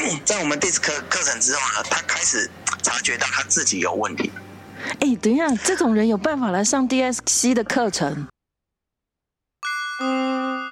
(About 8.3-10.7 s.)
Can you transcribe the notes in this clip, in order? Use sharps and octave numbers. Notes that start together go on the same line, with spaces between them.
D6 F#6 C7
C4 D#6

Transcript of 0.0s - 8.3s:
在我们 DISC 课程之后呢，他开始 察觉到他自己有问题。哎，等一下，这种人有办法来上 DSC 的课程？